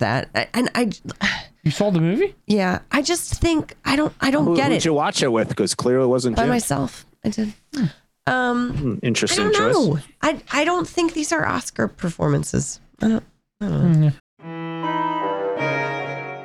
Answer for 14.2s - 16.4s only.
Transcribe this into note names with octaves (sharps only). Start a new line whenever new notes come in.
E3
D#4 B5
G2
C#3 C#4 D#4 A#4
F#3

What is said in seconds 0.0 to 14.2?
that, and I, You saw the movie? yeah, I just think I don't, I don't Who, get who'd it you watch it with? Because clearly it wasn't by Jim. myself. I did. Um, Hmm, I Interesting don't choice. know. I, I don't think these are Oscar performances. I don't. I don't.